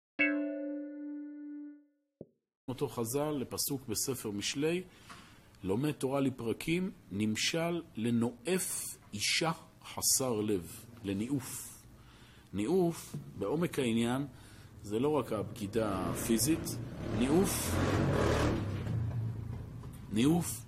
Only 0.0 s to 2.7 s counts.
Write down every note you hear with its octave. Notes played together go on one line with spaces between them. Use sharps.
D4 C5 C#5 E5